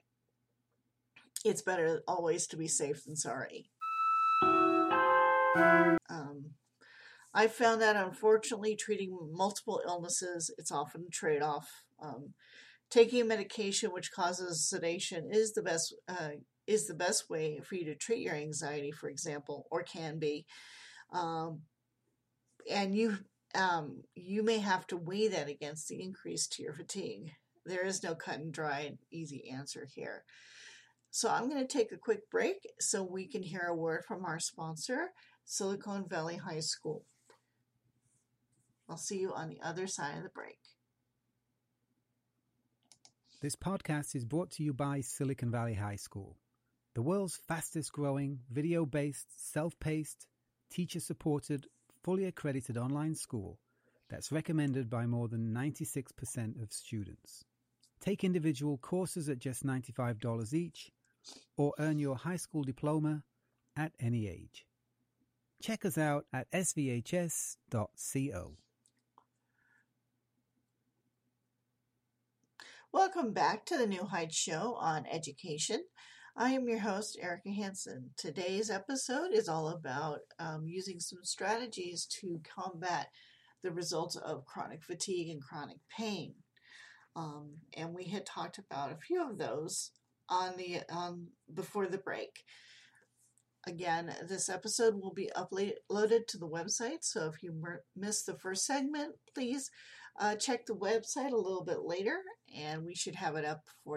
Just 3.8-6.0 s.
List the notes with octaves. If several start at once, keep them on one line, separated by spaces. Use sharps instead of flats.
E6
E4 F#4
G#4 C5 A5 G6
F3 E4 E5 F#5